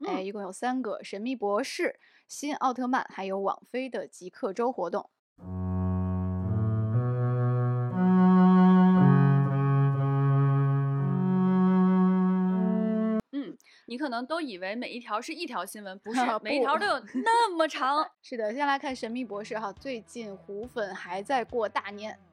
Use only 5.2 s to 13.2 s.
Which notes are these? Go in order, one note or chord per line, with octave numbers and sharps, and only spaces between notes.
F#2
A2
B2
F#3
C#3
C#3
C#3
F#3
A3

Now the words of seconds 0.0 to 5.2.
哎，一共有三个：神秘博士、新奥特曼，还有网飞的极客周活动。